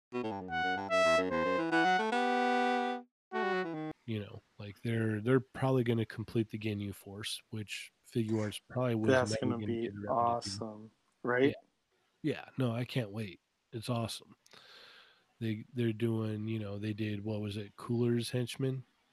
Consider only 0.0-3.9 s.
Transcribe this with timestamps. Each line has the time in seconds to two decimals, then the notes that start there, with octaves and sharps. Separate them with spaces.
0.13 B2
0.23 A2
0.31 G2
0.41 F#2
0.50 E2 F#5
0.63 F#2
0.77 G2
0.90 F#2 E5
1.04 E2
1.17 F#2
1.31 E2 C5
1.45 F#2
1.58 E3
1.71 E3 F#5
1.84 F#3
1.98 A3
2.12 B3 G4
3.33 A3 F#4
3.43 G3
3.53 F#3
3.64 E3
3.74 D#3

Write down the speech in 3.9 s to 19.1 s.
You know, like they're they're probably going to complete the Ginyu Force, which Figuarts probably was That's gonna gonna be to awesome, right? Yeah, no, I can't wait. It's awesome. They they're doing, you know, they did what was it, Cooler's henchman,